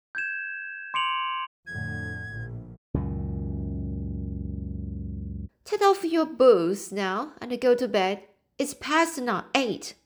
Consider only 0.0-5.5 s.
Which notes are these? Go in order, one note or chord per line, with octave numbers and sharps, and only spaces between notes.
G6 G#6 E7
C6 D6 C#7 D7 F7 F#7
F2 A2 D3 G#6
A#1
C#2 F#2 A#2 D#3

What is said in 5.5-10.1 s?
Take off your boots now and go to bed. It's past now eight.